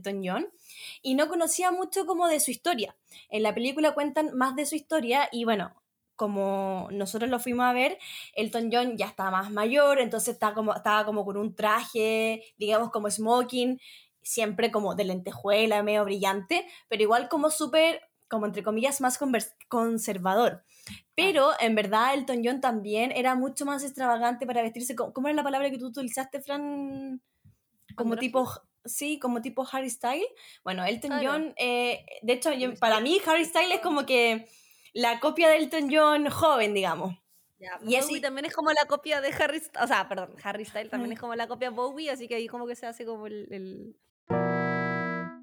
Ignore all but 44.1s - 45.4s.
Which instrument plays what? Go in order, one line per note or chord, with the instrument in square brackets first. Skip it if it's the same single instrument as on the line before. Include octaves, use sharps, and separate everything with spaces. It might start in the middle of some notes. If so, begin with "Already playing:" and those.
[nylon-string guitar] B2 [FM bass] F3 [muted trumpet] E4 [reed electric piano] A#4 D5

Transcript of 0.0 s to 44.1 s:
John y no conocía mucho como de su historia. En la película cuentan más de su historia y bueno, como nosotros lo fuimos a ver, Elton John ya estaba más mayor, entonces estaba como, estaba como con un traje, digamos como smoking, siempre como de lentejuela, medio brillante, pero igual como súper, como entre comillas, más conservador. Pero en verdad Elton John también era mucho más extravagante para vestirse. ¿Cómo era la palabra que tú utilizaste, Fran? Como tipo, sí, como tipo Harry Style. Bueno, Elton Claro. John, eh, de hecho, yo- para mí Harry Style es como que la copia de Elton John joven, digamos. Y así- Bowie también es como la copia de Harry Styles, o sea, perdón, Harry Styles también es como la copia de Bowie, así que ahí como que se hace como el, el-